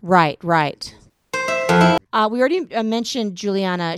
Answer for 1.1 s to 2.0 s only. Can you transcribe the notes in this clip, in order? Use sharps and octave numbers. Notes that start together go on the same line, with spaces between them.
C5
E5
F2
E4